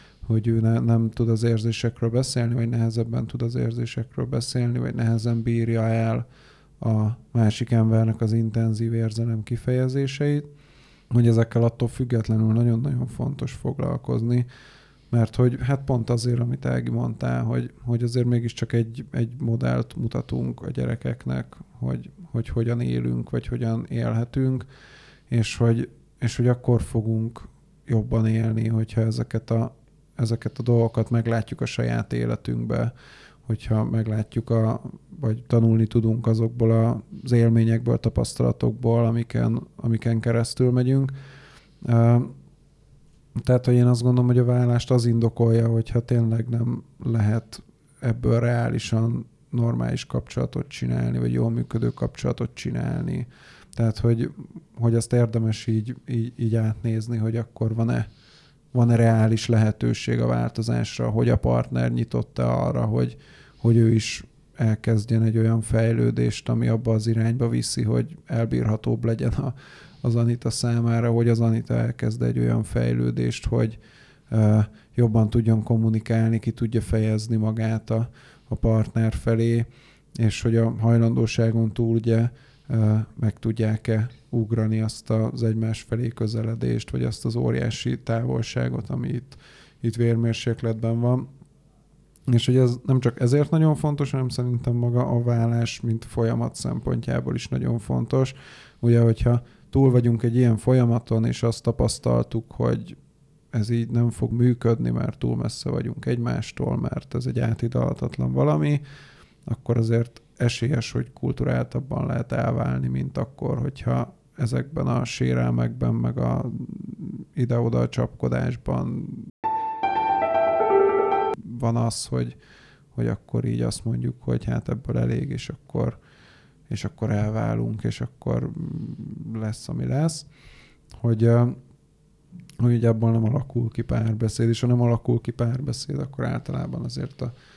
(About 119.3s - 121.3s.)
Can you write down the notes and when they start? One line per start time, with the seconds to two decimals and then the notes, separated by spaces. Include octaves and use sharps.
119.44 A5
119.83 G5
119.95 A5
120.09 G5
120.22 E5
120.34 G5
120.47 G5
120.60 A4
120.70 G4
120.79 A4
120.89 G4
120.98 A4
121.11 G5